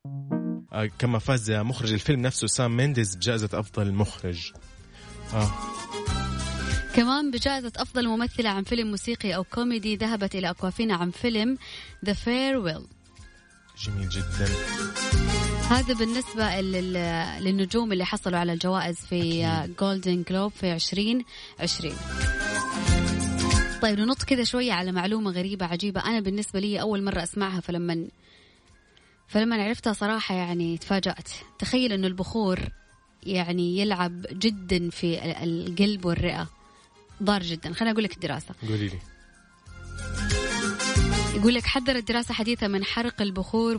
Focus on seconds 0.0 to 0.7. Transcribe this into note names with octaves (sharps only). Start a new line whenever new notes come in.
C#3
F3 A#3 D#4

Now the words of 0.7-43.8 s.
كما فاز مخرج الفيلم نفسه سام مينديز بجائزة أفضل مخرج آه. كمان بجائزة أفضل ممثلة عن فيلم موسيقي أو كوميدي ذهبت إلى أكوافينا عن فيلم The Farewell. جميل جدا. هذا بالنسبة للنجوم اللي حصلوا على الجوائز في جولدن جلوب في 2020 طيب ننط كذا شوية على معلومة غريبة عجيبة. أنا بالنسبة لي أول مرة أسمعها فلما فلما عرفتها صراحة يعني تفاجأت. تخيل أنه البخور يعني يلعب جدا في القلب والرئة. ضار جدا. خليني أقول لك الدراسة. قولي لي. يقول لك حذرت دراسة حديثة من حرق البخور